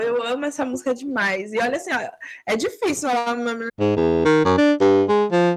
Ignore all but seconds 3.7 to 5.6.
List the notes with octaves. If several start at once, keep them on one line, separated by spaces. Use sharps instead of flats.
G#2
E2
D#3
F#2
D4
G2
G#3
F3